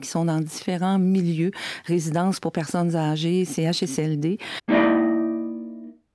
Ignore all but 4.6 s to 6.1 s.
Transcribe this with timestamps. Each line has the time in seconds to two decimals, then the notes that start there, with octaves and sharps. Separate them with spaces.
4.69 A#3 D#4 E4 D5 D#5